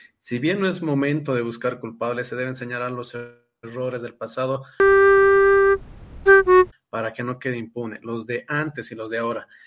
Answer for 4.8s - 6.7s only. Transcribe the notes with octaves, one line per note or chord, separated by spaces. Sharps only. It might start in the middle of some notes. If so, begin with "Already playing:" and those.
Already playing: G4
G4
F#4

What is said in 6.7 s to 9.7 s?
para que no quede impune, los de antes y los de ahora.